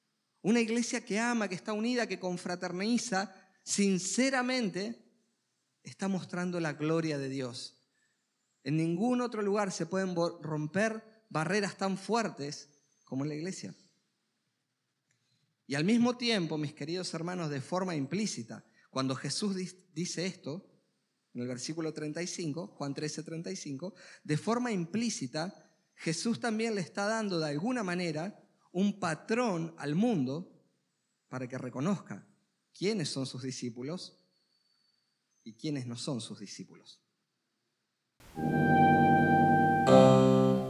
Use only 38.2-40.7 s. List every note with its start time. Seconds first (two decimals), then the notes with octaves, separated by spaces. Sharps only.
38.37 G1 D#2 G5
39.87 C2 C3